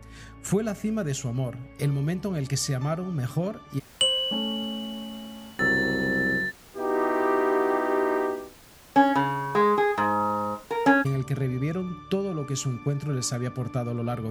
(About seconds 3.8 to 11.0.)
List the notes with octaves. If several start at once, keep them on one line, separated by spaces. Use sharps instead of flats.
C5 F#7
A3 C#4
F#1 C2 F#3 E6 A6
B3 D#4 E4 F#4 G4
C#4
C#3
G#3
G#4
G#2
A#4
C#4